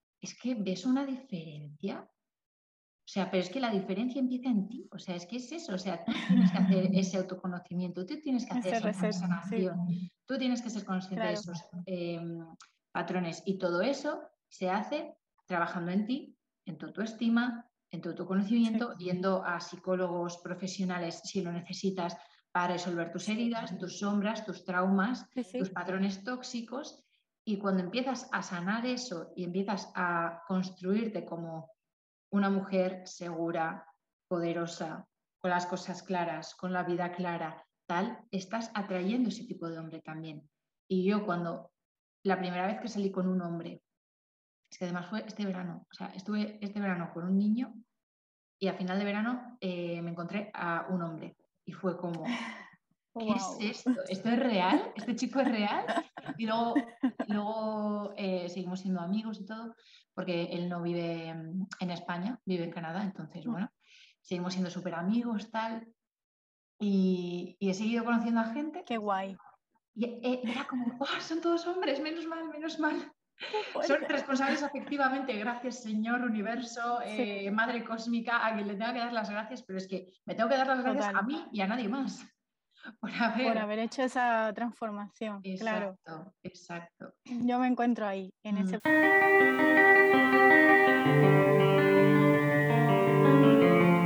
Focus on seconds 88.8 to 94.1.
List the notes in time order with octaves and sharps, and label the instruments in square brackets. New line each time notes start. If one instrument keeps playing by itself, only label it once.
[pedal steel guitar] D#4
G4
G4
C4
D#4
G4
G4
C4
G4
D#4
G4
C4
D3
G3
D3
G3
D4
D3
D4
D3
D3
A#3
G3
D3
C#4
A3
F3
F3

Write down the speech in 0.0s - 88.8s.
es que ves una diferencia. O sea, pero es que la diferencia empieza en ti. O sea, es que es eso. O sea, tú tienes que hacer ese autoconocimiento, tú tienes que hacer esa sanación, tú tienes que ser consciente de esos em, patrones. Y todo eso se hace trabajando en ti, en tu autoestima, en tu autoconocimiento, yendo a psicólogos profesionales si lo necesitas para resolver tus heridas, tus sombras, tus traumas, tus patrones tóxicos. Y cuando empiezas a sanar eso y empiezas a construirte como una mujer segura, poderosa, con las cosas claras, con la vida clara, tal, estás atrayendo ese tipo de hombre también. Y yo cuando la primera vez que salí con un hombre, es que además fue este verano, o sea, estuve este verano con un niño y a final de verano eh, me encontré a un hombre y fue como, ¿qué es esto? ¿Esto es real? ¿Este chico es real? Y luego, luego eh, seguimos siendo amigos y todo, porque él no vive en España, vive en Canadá, entonces, mm. bueno, seguimos siendo súper amigos, tal. Y, he seguido conociendo a gente. Qué guay. Y eh, era como, oh, son todos hombres, menos mal, menos mal. Son responsables afectivamente, gracias Señor Universo, eh, Madre Cósmica, a quien le tengo que dar las gracias, pero es que me tengo que dar las gracias a mí y a nadie más. por haber, hecho esa transformación. Exacto, claro. exacto. Yo me encuentro ahí, en ese mm.